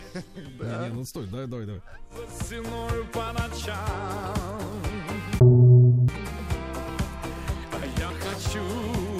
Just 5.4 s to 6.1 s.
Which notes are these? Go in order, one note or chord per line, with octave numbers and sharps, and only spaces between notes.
B2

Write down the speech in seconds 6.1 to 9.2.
А я хочу